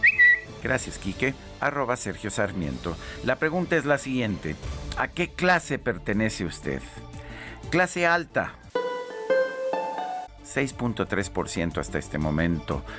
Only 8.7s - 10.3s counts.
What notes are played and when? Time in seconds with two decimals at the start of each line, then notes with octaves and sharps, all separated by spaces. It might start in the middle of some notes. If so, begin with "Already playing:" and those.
8.75 B4
9.10 A4
9.30 C5
9.73 A5
9.98 F#5